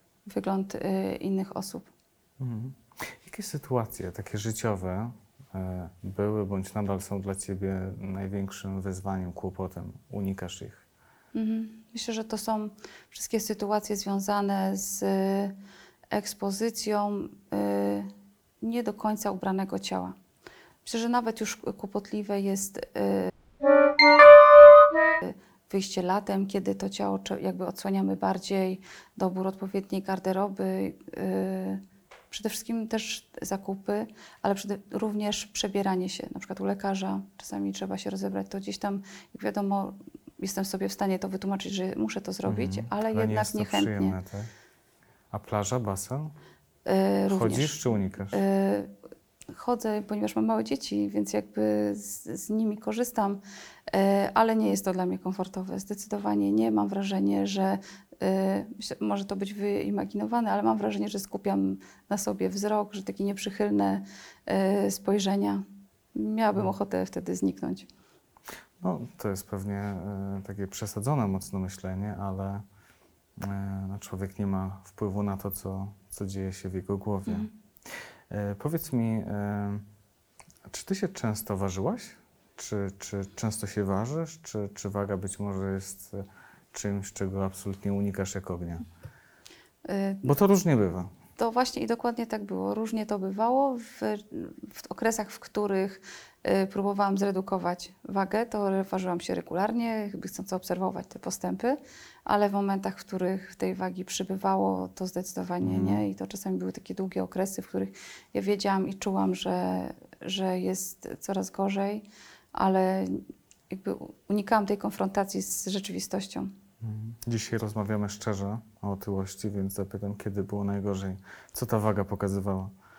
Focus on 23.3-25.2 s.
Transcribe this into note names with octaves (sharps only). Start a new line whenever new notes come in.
C#4 D4 D5
D4 A#5 C7
D5 C6 D#6 F#6
E4 D#5